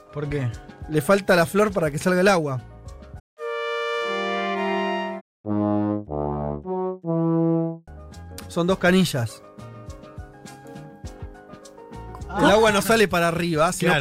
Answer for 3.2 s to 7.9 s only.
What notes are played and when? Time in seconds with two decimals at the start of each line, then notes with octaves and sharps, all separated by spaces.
3.40 A#4 D5
4.03 G3 F4 G4
4.57 E5 A#5
5.47 G#2
6.09 D2
6.66 F#3
7.07 E3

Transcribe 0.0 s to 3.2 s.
¿Por qué? Le falta la flor para que salga el agua.